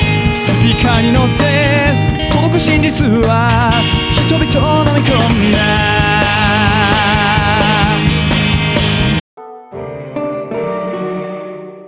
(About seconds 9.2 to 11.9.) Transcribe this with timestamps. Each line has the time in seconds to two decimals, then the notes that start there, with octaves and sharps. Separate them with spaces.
9.37 B3 A4
9.72 D2 C3 G3 A3 A#4
10.16 D4
10.51 D#3 F#3 A3 A#4 D5
10.93 F#4 A5 A#5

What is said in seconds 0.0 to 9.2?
ピーカーに乗って届く真実は人々を飲み込んだ。